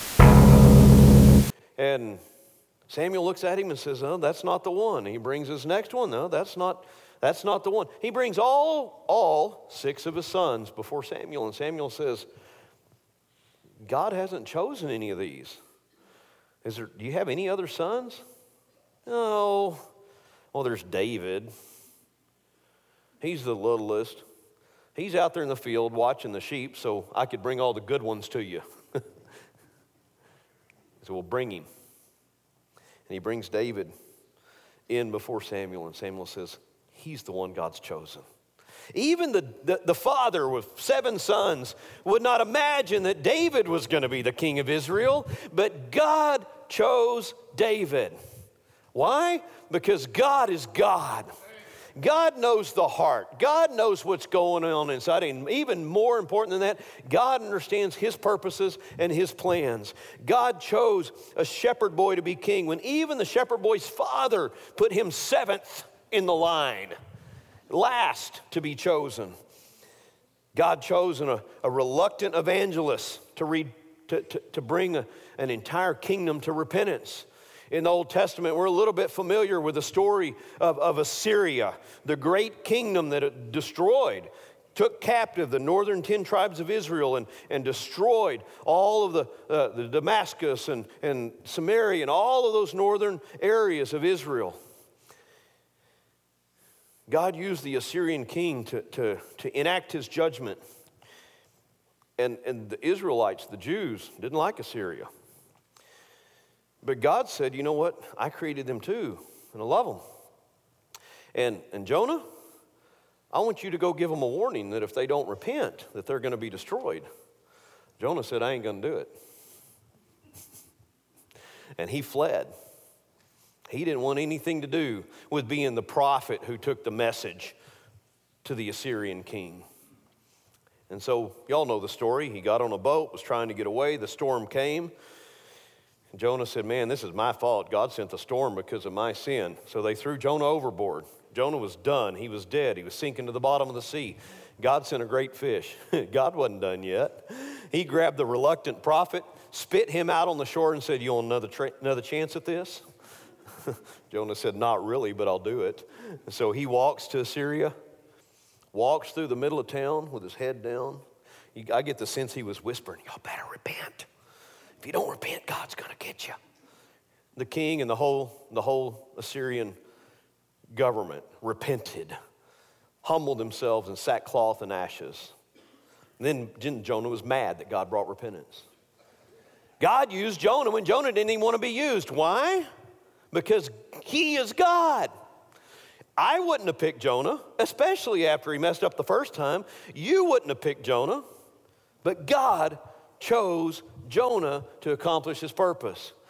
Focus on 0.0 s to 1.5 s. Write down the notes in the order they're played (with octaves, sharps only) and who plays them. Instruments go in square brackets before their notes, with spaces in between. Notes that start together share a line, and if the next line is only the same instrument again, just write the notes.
[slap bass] F1 C#2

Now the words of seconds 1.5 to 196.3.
and Samuel looks at him and says, Oh, that's not the one. He brings his next one. No, that's not, that's not the one. He brings all, all six of his sons before Samuel, and Samuel says, God hasn't chosen any of these. Is there, do you have any other sons? No. Well, there's David. He's the littlest. He's out there in the field watching the sheep, so I could bring all the good ones to you. So we'll bring him. And he brings David in before Samuel, and Samuel says, He's the one God's chosen. Even the, the, the, father with seven sons would not imagine that David was going to be the king of Israel, but God chose David. Why? Because God is God. God knows the heart. God knows what's going on inside. And even more important than that, God understands his purposes and his plans. God chose a shepherd boy to be king when even the shepherd boy's father put him seventh in the line, last to be chosen. God chose a, a reluctant evangelist to, read, to, to, to bring a, an entire kingdom to repentance in the Old Testament, we're a little bit familiar with the story of, of Assyria, the great kingdom that destroyed took captive the northern 10 tribes of Israel and, and destroyed all of the, uh, the Damascus and, and Samaria and all of those northern areas of Israel. God used the Assyrian king to, to, to enact his judgment. And, and the Israelites, the Jews, didn't like Assyria. But God said, you know what? I created them too, and I love them. And, and Jonah, I want you to go give them a warning that if they don't repent, that they're going to be destroyed. Jonah said, I ain't going to do it. and he fled. He didn't want anything to do with being the prophet who took the message to the Assyrian king. And so, y'all know the story. He got on a boat, was trying to get away. The storm came. Jonah said, Man, this is my fault. God sent the storm because of my sin. So they threw Jonah overboard. Jonah was done. He was dead. He was sinking to the bottom of the sea. God sent a great fish. God wasn't done yet. He grabbed the reluctant prophet, spit him out on the shore, and said, You want another, tra- another chance at this? Jonah said, Not really, but I'll do it. So he walks to Assyria, walks through the middle of town with his head down. I get the sense he was whispering, Y'all better repent. If you don't repent, God's going to get you. The king and the whole, the whole Assyrian government repented, humbled themselves in sackcloth and ashes. And then Jonah was mad that God brought repentance. God used Jonah when Jonah didn't even want to be used. Why? Because he is God. I wouldn't have picked Jonah, especially after he messed up the first time. You wouldn't have picked Jonah, but God chose Jonah to accomplish his purpose